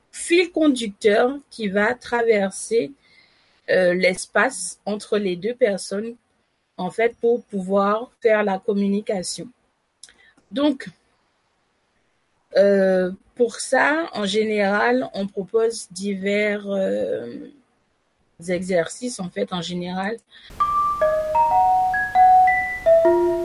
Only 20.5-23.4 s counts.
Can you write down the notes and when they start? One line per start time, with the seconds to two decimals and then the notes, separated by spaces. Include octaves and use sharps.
20.60 D6
21.01 D#5
21.35 A#5
21.51 F#5
21.94 G#6
22.15 F#5
22.47 B6
22.86 E5
23.05 F4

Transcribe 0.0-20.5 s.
fil conducteur qui va traverser euh, l'espace entre les deux personnes en fait, pour pouvoir faire la communication. Donc, euh, pour ça, en général, on propose divers euh, exercices, en fait, en général.